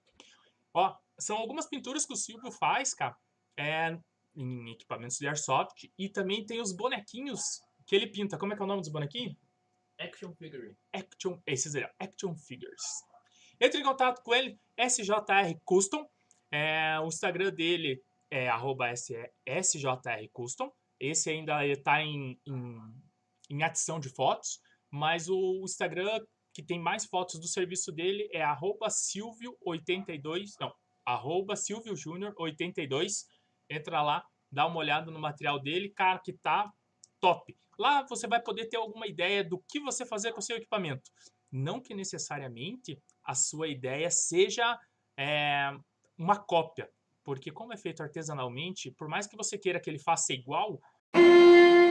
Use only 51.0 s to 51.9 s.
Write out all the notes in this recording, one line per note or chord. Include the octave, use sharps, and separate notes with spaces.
F4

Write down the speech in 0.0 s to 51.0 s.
Ó, são algumas pinturas que o Silvio faz, cara, é, em equipamentos de airsoft, e também tem os bonequinhos que ele pinta. Como é que é o nome dos bonequinhos? Action figure. Action, esses aí, Action Figures. Entre em contato com ele, SJR Custom. É, o Instagram dele é arroba S- SJR Custom. Esse ainda está em, em, em adição de fotos, mas o Instagram que tem mais fotos do serviço dele é arroba Silvio82, não, arroba Silvio Júnior 82. Entra lá, dá uma olhada no material dele, cara, que tá top. Lá você vai poder ter alguma ideia do que você fazer com o seu equipamento. Não que necessariamente a sua ideia seja é, uma cópia, porque como é feito artesanalmente, por mais que você queira que ele faça igual,